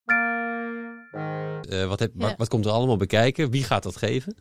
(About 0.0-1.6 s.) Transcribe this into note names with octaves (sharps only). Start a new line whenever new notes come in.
A#3 F6 A6 D7
G#2 D#3